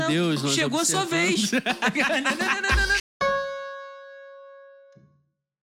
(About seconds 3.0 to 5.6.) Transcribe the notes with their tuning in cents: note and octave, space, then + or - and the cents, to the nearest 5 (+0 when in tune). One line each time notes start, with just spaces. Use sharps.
C#5 -10 F#5 -10